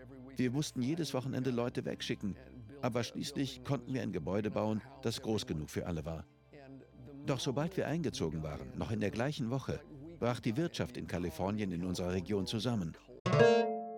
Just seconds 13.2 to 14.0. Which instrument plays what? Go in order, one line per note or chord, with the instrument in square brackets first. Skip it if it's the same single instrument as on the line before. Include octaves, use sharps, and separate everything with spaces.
[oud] F#3
D3
A#3